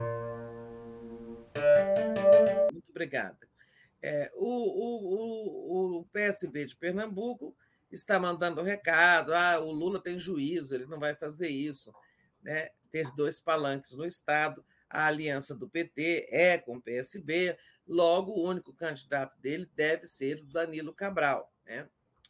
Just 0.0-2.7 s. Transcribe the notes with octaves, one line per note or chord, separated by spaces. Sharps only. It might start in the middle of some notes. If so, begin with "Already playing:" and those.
Already playing: A#2
D3
G3
A3
G3
A3
G3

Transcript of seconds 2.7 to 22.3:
muito obrigada. É, o, o, o, o PSB de Pernambuco está mandando recado: ah, o Lula tem juízo, ele não vai fazer isso. Né? Ter dois palanques no Estado, a aliança do PT é com o PSB, logo o único candidato dele deve ser o Danilo Cabral. Né?